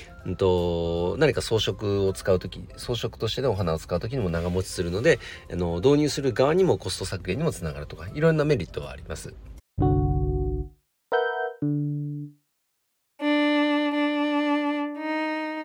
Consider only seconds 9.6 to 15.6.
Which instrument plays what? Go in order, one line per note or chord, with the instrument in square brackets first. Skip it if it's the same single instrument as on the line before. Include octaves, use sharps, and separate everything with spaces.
[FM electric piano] G1 C2 D3 F#4
A#4 B4 E5 F#5 G6
D3
[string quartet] D4
D4
D#4